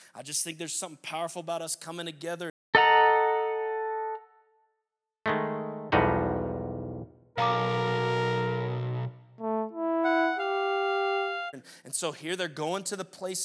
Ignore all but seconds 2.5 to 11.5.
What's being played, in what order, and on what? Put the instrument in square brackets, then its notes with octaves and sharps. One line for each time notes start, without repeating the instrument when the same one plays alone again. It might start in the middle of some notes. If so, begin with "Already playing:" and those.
[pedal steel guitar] A4 D#5 F#5 A#5
[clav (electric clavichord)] D#3 G#3 A3
B1 E2 F3 G3 D#4 F#4
[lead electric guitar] B1 [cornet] A#4 [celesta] F5 A#5 D6
[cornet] A3
E4
[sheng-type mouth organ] F#5
[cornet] G4 [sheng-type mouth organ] F5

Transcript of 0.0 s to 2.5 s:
I just think there's something powerful about us coming together.